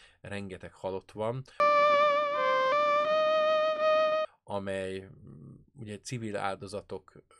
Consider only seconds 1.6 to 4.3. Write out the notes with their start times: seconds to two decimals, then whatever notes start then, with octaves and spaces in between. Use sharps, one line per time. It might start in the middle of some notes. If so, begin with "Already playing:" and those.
Already playing: D5
2.36 C5
2.72 D5
3.08 D#5
3.79 D#5